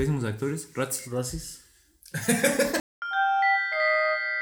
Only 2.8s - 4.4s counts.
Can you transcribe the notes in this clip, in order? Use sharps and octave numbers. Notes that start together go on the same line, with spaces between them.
F6
G5 G6
B6
D#5 C7
B6
C7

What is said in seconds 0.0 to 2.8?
pésimos actores? Rats. Racis.